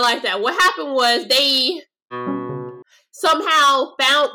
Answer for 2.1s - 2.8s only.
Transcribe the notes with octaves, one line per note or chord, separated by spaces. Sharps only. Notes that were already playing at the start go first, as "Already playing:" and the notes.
Already playing: B2
G3 C#4
C#3